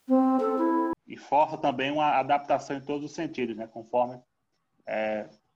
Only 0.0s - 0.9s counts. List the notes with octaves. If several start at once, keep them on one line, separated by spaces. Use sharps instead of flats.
C4
A4
E4